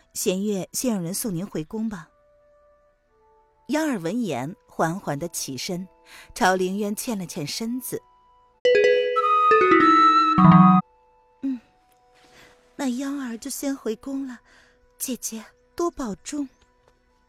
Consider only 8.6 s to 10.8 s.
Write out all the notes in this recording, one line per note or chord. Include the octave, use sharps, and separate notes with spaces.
B4
G#4
B4
E6
D#6
A4
F#4
E4
D#4 E6
F#3 D#6
E3
F#3